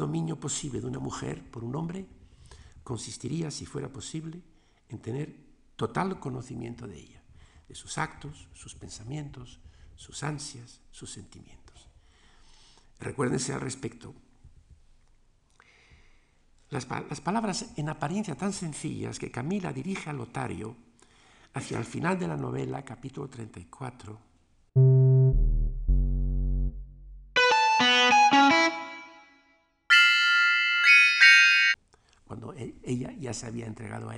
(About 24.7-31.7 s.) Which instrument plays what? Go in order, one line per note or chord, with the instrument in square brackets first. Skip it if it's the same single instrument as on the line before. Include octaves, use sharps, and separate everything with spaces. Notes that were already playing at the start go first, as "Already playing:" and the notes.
[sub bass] C3
D#1
F#1
[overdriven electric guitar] B4
A5
B3
G#5
C#4
E4
[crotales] F6 A6 B6 C7 E7 F#7
G#6 B6 C#7 D#7
G6 G#6 A#6 B6 C#7 F7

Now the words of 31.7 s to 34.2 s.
cuando e, ella ya se había entregado a